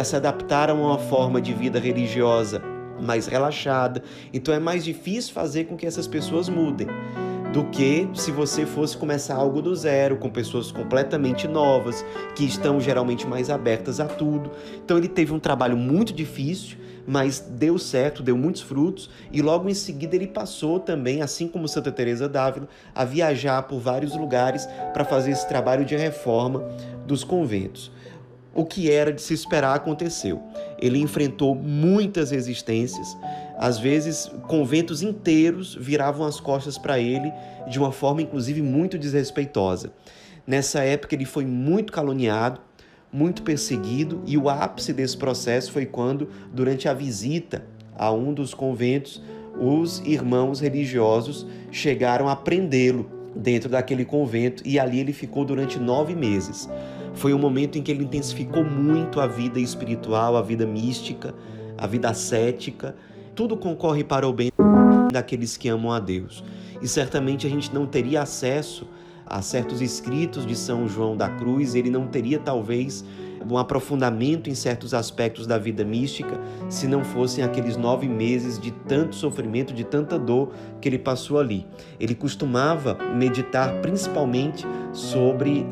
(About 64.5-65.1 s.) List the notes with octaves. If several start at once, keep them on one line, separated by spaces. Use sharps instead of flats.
G#3
B3